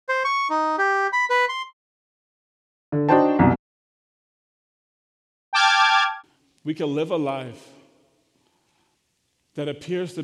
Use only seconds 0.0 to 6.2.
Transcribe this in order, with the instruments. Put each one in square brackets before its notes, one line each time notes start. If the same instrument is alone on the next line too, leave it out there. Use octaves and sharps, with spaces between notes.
[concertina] C5
C#6
D#4
G4
B5
B4
C6
[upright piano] D3
D4 D#4 F#4 C5 G5 A5
C2 F#2 B2
[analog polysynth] G5 A5 D6 F6 G#6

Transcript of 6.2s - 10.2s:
we can live a life that appears to